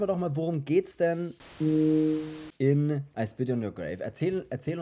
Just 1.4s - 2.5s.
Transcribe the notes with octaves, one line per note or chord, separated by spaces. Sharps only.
D#3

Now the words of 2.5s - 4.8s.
in I Spit on Your Grave? Erzähl, erzähl